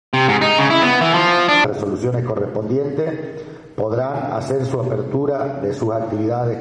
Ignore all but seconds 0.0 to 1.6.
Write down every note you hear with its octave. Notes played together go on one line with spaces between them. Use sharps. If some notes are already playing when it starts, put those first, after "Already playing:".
C3
G#2
D#4
C#3
E4
B3
E3
F3
D4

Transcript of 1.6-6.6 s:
resoluciones correspondientes, podrán hacer su apertura de sus actividades